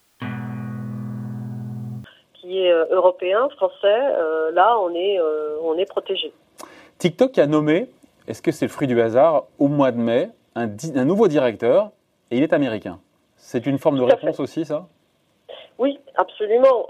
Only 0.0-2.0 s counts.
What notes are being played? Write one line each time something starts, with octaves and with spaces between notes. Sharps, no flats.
G#2 B2